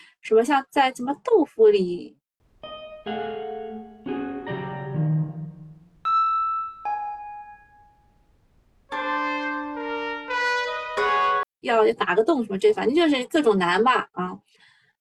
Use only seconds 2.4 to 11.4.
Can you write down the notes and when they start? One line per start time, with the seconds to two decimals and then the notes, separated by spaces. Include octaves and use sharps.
2.63 D#5
3.06 A3 G#4 F5 F#5
4.06 C#4 F#4 G#4
4.47 C#3 F#3 G4 D5 A#5
4.94 D#3 F3
6.05 E6
6.85 G#5
8.92 D4 C5
9.76 A#4
10.29 B4
10.67 D#5
10.97 G#4 B4 C#5 F#5